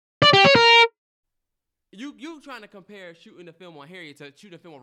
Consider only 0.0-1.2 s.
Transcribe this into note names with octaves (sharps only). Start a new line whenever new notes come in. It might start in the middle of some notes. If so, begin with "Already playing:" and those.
D5
G4
C#5
A#4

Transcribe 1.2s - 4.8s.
You you trying to compare shooting a film on Harriet to shooting a film on